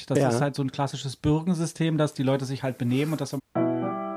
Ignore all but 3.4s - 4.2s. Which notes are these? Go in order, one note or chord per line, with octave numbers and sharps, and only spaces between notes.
B2 E4
G3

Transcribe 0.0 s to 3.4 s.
Das ja. ist halt so ein klassisches Bürgensystem, dass die Leute sich halt benehmen und dass wenn